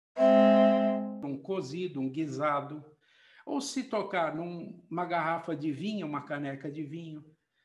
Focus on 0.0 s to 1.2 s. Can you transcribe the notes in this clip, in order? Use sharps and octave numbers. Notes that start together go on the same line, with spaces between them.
G#3 C4 E5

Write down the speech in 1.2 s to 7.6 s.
um cozido, um guisado, ou se tocar numa garrafa de vinho, uma caneca de vinho,